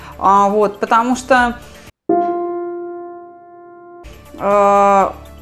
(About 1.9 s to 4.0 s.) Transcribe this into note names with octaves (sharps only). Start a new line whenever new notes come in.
F4